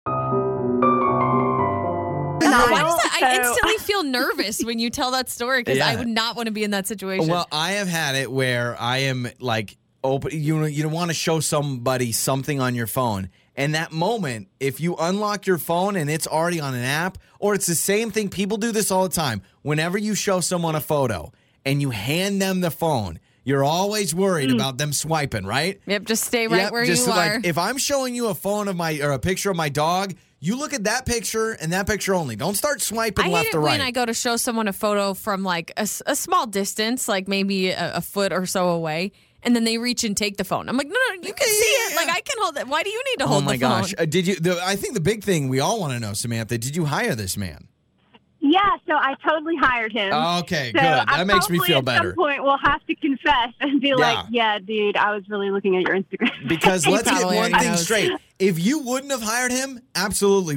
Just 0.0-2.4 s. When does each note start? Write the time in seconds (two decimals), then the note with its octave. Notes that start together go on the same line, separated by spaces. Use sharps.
0.06 C2 D#6
0.31 G3
0.57 B2
0.82 C4 D6
1.01 C#6
1.07 C2
1.21 C6
1.32 G3
1.39 C6
1.58 G2 B5
1.83 F3
2.09 D3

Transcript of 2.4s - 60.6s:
denial. Why does that? I So- instantly feel nervous when you tell that story because I would not want to be in that situation. Well, I have had it where I am like open. You know, you want to show somebody something on your phone, and that moment, if you unlock your phone and it's already on an app, or it's the same thing. People do this all the time. Whenever you show someone a photo and you hand them the phone, you're always worried about them swiping, right? yep, just stay right Yep, where just you like are. if I'm showing you a phone of my or a picture of my dog, you look at that picture and that picture only. Don't start swiping I hate left it or right. when I go to show someone a photo from like a small distance, like maybe a, a foot or so away, and then they reach and take the phone. I'm like, no, no, you can see it. Yeah. Like I can hold it. Why do you need to oh hold my the phone? gosh! Uh, did you? The, I think the big thing we all want to know, Samantha. Did you hire this man? Yeah, so I totally hired him. Okay, So good. I That makes me feel at better. some point we'll have to confess and be Yeah. like, "Yeah, dude, I was really looking at your Instagram." Because let's get one already thing knows. straight. If you wouldn't have hired him, absolutely,